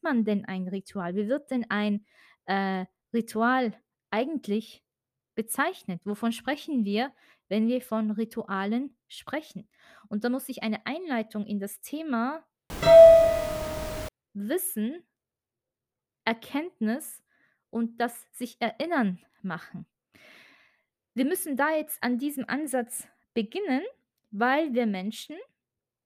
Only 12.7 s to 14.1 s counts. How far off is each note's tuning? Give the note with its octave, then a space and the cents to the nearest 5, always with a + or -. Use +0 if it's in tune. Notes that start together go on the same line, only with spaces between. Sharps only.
D#4 +0 E5 +0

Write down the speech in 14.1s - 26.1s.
Wissen, Erkenntnis und das sich Erinnern machen. Wir müssen da jetzt an diesem Ansatz beginnen, weil wir Menschen